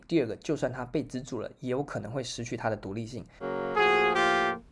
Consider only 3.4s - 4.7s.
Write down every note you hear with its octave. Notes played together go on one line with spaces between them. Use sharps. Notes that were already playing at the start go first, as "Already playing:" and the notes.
Already playing: C#3 F#3 A#3
A2 F3 A#3 F#4 G#4
F4 G4